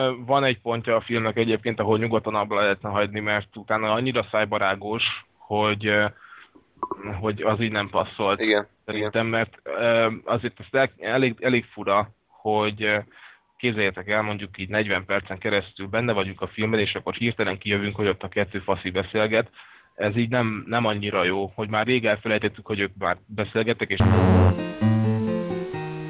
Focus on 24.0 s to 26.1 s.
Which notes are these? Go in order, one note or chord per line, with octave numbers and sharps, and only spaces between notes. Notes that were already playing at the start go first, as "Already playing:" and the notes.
Already playing: F#2 A2
A3
F3
D#4
A2
A3
F3
F#4
D#3